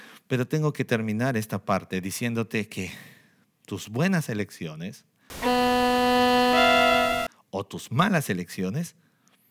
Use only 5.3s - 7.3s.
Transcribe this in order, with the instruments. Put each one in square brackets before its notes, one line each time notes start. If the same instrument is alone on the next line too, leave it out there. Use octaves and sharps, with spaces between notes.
[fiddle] B3
[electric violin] E5 F5